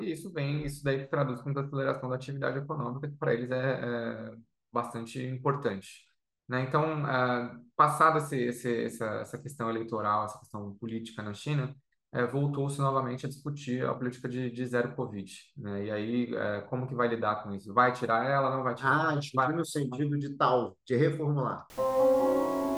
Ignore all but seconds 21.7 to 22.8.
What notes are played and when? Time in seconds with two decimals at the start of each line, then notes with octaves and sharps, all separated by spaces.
21.77 C3 C4
21.99 C#4
22.19 D#3 F#3 C#4
22.41 E4
22.61 C3 A4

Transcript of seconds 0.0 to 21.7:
E isso vem, isso daí que traduz como aceleração da atividade econômica, que para eles é, é bastante importante. Né? Então, passado esse, esse, essa, essa questão eleitoral, essa questão política na China, eh, voltou-se novamente a discutir a política de, de zero Covid. Né? E aí, eh, como que vai lidar com isso? Vai tirar ela, não vai tirar? Ah, discutir no sentido de tal, de reformular.